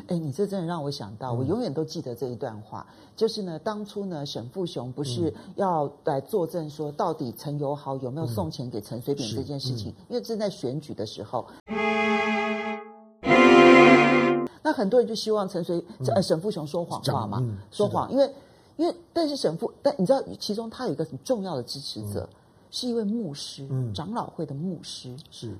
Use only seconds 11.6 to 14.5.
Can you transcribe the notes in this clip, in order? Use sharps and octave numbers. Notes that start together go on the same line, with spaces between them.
A3 G#4
D3 B3 C4 F4 G4